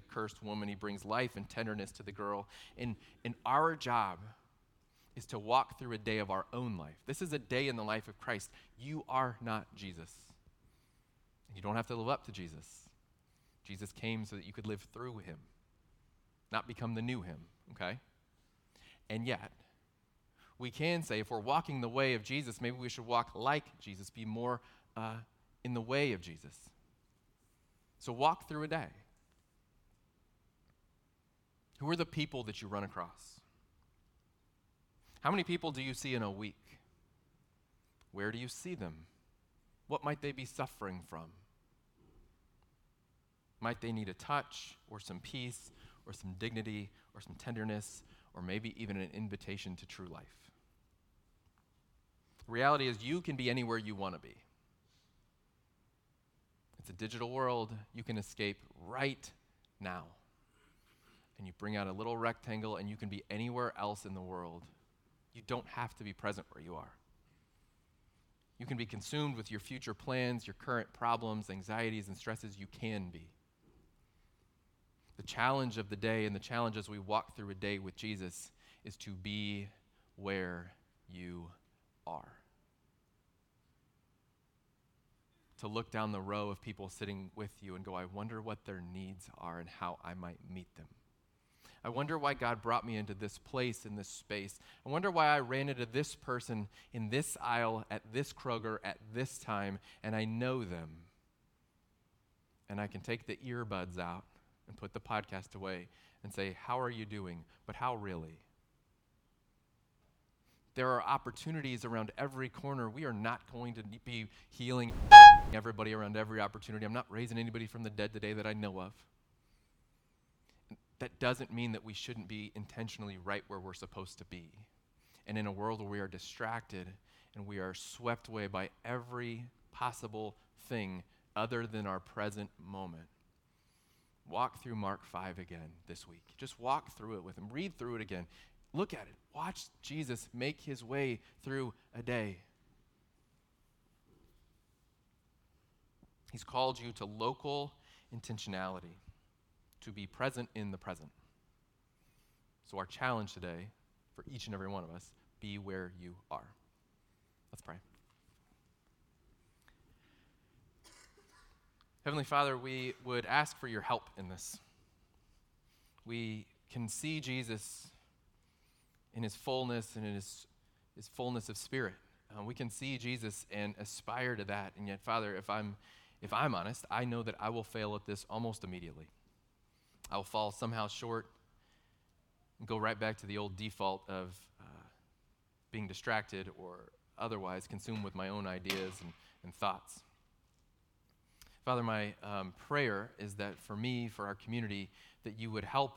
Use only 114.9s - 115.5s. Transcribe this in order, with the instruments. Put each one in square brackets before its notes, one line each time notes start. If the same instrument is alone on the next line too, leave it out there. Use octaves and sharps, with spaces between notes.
[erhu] G#5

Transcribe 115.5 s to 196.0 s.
everybody around every opportunity. I'm not raising anybody from the dead today that I know of. That doesn't mean that we shouldn't be intentionally right where we're supposed to be. And in a world where we are distracted and we are swept away by every possible thing other than our present moment, Walk through Mark 5 again this week. Just walk through it with him. Read through it again. Look at it. Watch Jesus make his way through a day. He's called you to local intentionality, to be present in the present. So, our challenge today for each and every one of us be where you are. Let's pray. Heavenly Father, we would ask for your help in this. We can see Jesus in his fullness and in his, his fullness of spirit. Uh, we can see Jesus and aspire to that. And yet, Father, if I'm, if I'm honest, I know that I will fail at this almost immediately. I will fall somehow short and go right back to the old default of uh, being distracted or otherwise consumed with my own ideas and, and thoughts. Father, my um, prayer is that for me, for our community, that you would help